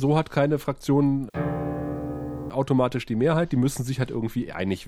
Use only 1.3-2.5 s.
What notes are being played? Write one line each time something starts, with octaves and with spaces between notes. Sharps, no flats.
E1 D2 C3